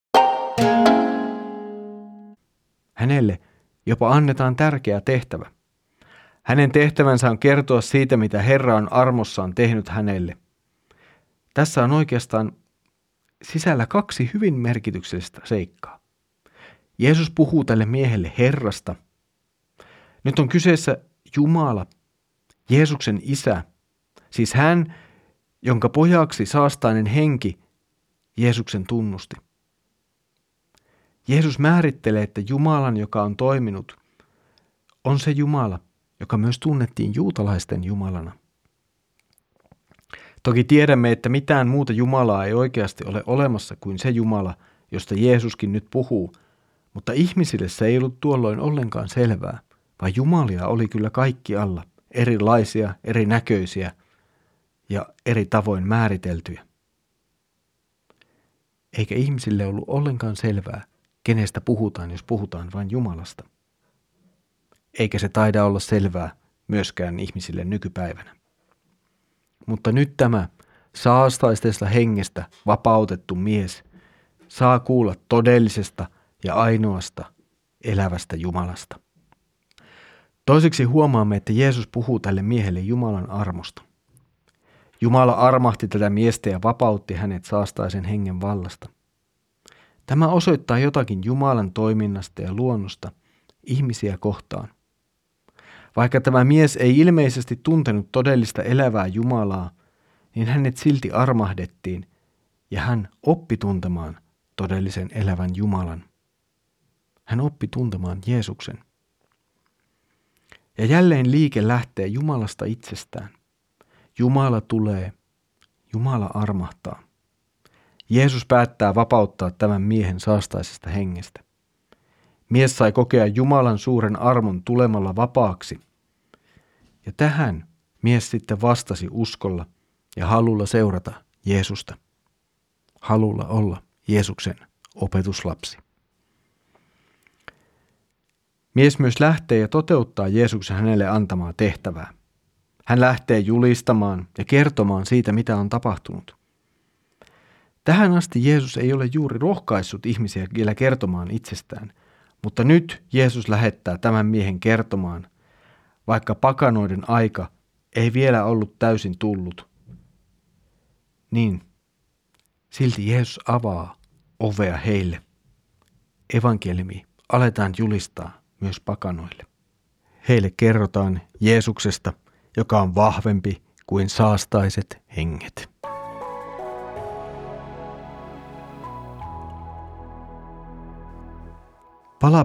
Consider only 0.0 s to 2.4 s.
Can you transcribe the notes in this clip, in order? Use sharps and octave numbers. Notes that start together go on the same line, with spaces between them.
C5 G5 A#5
G#3 A#3
C4 C#4 E4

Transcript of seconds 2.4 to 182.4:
Hänelle jopa annetaan tärkeä tehtävä. Hänen tehtävänsä on kertoa siitä, mitä Herra on armossaan tehnyt hänelle. Tässä on oikeastaan sisällä kaksi hyvin merkityksellistä seikkaa. Jeesus puhuu tälle miehelle Herrasta. Nyt on kyseessä Jumala, Jeesuksen isä, siis hän, jonka pojaksi saastainen henki Jeesuksen tunnusti. Jeesus määrittelee, että Jumalan, joka on toiminut, on se Jumala, joka myös tunnettiin juutalaisten Jumalana. Toki tiedämme, että mitään muuta Jumalaa ei oikeasti ole olemassa kuin se Jumala, josta Jeesuskin nyt puhuu, mutta ihmisille se ei ollut tuolloin ollenkaan selvää, vaan Jumalia oli kyllä kaikki alla, erilaisia, erinäköisiä ja eri tavoin määriteltyjä. Eikä ihmisille ollut ollenkaan selvää, kenestä puhutaan, jos puhutaan vain Jumalasta. Eikä se taida olla selvää myöskään ihmisille nykypäivänä. Mutta nyt tämä saastaisesta hengestä vapautettu mies saa kuulla todellisesta ja ainoasta elävästä Jumalasta. Toiseksi huomaamme, että Jeesus puhuu tälle miehelle Jumalan armosta. Jumala armahti tätä miestä ja vapautti hänet saastaisen hengen vallasta. Tämä osoittaa jotakin Jumalan toiminnasta ja luonnosta ihmisiä kohtaan. Vaikka tämä mies ei ilmeisesti tuntenut todellista elävää Jumalaa, niin hänet silti armahdettiin ja hän oppi tuntemaan todellisen elävän Jumalan. Hän oppi tuntemaan Jeesuksen. Ja jälleen liike lähtee Jumalasta itsestään. Jumala tulee, Jumala armahtaa. Jeesus päättää vapauttaa tämän miehen saastaisesta hengestä. Mies sai kokea Jumalan suuren armon tulemalla vapaaksi. Ja tähän mies sitten vastasi uskolla ja halulla seurata Jeesusta. Halulla olla Jeesuksen opetuslapsi. Mies myös lähtee ja toteuttaa Jeesuksen hänelle antamaa tehtävää. Hän lähtee julistamaan ja kertomaan siitä, mitä on tapahtunut. Tähän asti Jeesus ei ole juuri rohkaissut ihmisiä vielä kertomaan itsestään, mutta nyt Jeesus lähettää tämän miehen kertomaan, vaikka pakanoiden aika ei vielä ollut täysin tullut. Niin, silti Jeesus avaa ovea heille. Evankeliumi aletaan julistaa myös pakanoille. Heille kerrotaan Jeesuksesta, joka on vahvempi kuin saastaiset henget. Pala